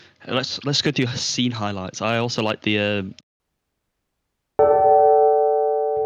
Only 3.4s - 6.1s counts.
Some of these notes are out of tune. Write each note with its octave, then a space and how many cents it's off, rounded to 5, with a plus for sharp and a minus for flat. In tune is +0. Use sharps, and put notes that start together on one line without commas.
A4 +0 D5 -5 G5 -45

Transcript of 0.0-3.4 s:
let's let's go through scene highlights. I also like the um,